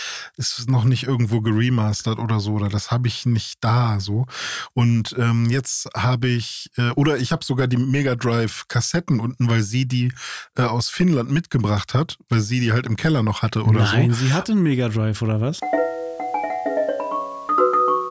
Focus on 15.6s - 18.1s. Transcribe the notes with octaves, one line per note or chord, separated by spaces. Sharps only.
F#5
E4 B4 E5
F#5
G#5
E5
F#5
C#4 G#4 B4 E5
D#5
C#5
B5
C#6
D#6
F#4 B4 E6
D#6
C#6